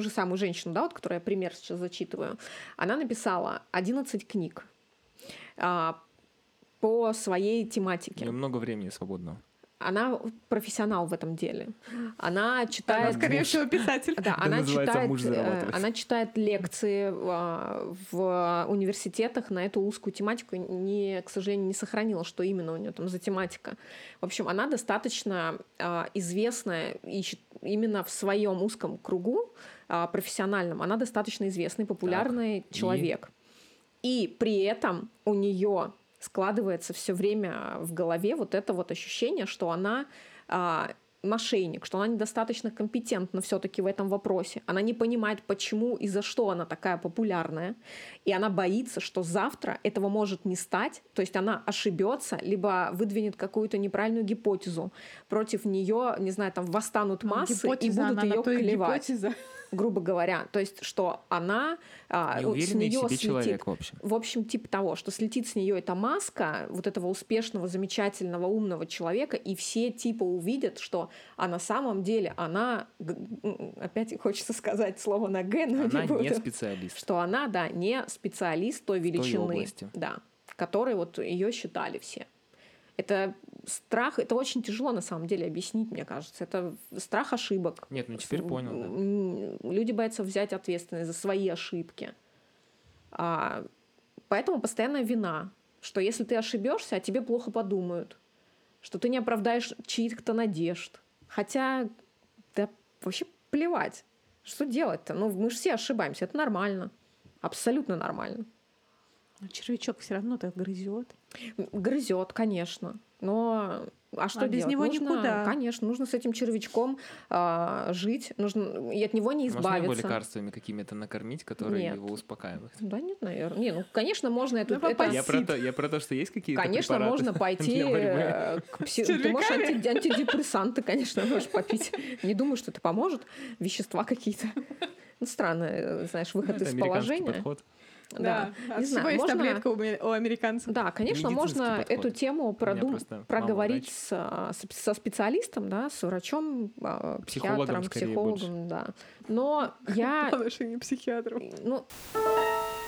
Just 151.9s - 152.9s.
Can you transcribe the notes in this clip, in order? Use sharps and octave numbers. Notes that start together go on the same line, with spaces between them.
A4
E5
A#5